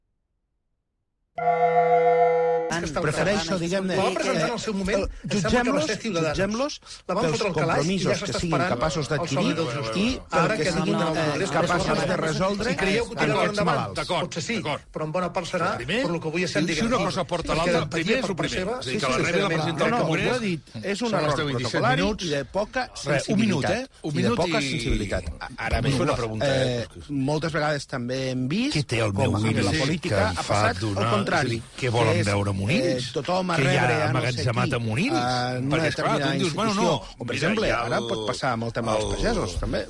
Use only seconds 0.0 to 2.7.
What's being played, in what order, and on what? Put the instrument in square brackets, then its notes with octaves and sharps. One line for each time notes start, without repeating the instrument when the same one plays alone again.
[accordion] E3 [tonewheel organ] F5